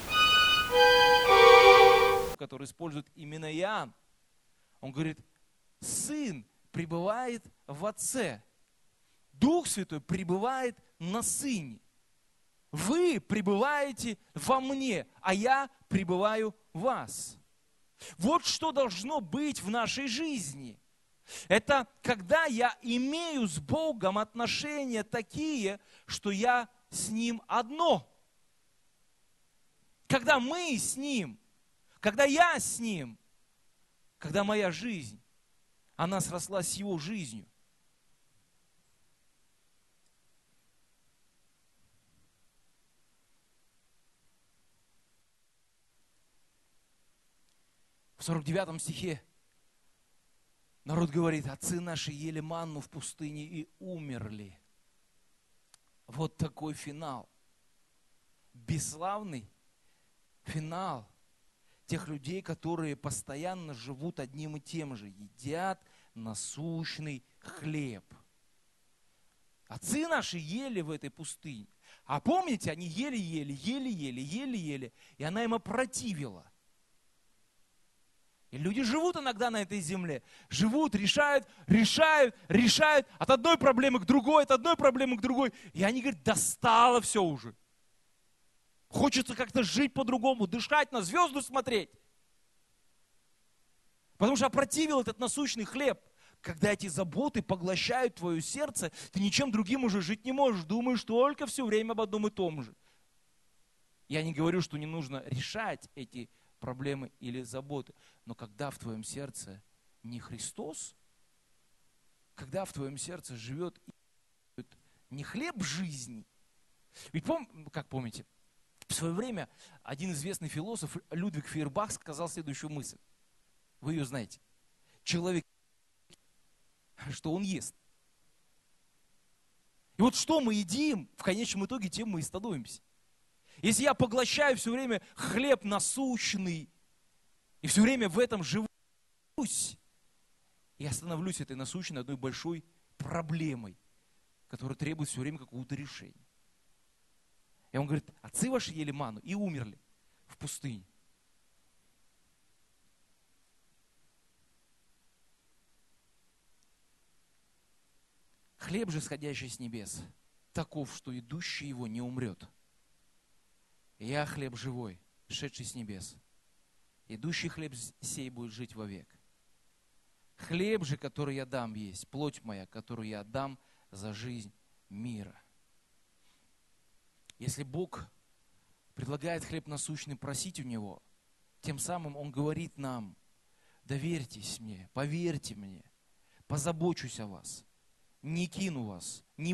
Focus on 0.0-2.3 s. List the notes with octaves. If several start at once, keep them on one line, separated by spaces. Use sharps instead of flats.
D#6 F#6
B4 G#5 G6
G4 A#4 B4 G5 C#6 D6